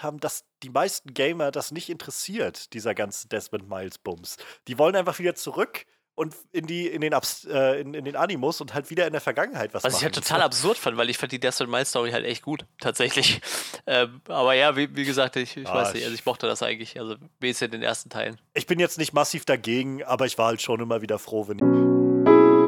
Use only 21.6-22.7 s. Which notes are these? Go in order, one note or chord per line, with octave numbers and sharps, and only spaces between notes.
B2 F#3 C#4
E4 G#4